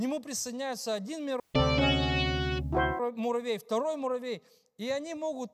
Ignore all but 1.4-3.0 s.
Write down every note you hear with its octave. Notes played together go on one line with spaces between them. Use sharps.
D2 C3 C4 A4 D5
C#4 F#4 D#5
E4 F#4 C5